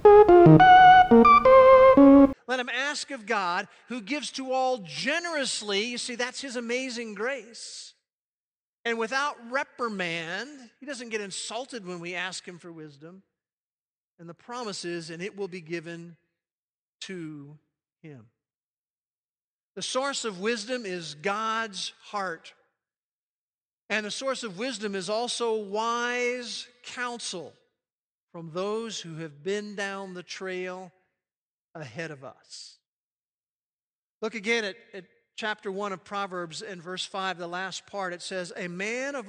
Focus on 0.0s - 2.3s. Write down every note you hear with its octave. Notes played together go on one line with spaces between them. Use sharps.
G#4
F4
D#3
F#5
A#3
D6
C5
C#4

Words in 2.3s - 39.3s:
let him ask of God, who gives to all generously. You see, that's His amazing grace and without reprimand. He doesn't get insulted when we ask him for wisdom. And the promise is, and it will be given to him. The source of wisdom is God's heart. And the source of wisdom is also wise counsel from those who have been down the trail ahead of us. Look again at, at chapter 1 of Proverbs in verse 5, the last part, it says, A man of